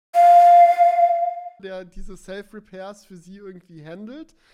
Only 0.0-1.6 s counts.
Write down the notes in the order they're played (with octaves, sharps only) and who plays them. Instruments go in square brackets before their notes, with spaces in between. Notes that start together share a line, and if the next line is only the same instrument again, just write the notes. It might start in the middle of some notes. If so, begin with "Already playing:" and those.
[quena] F5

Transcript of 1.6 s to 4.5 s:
der diese Self-Repairs für sie irgendwie handelt.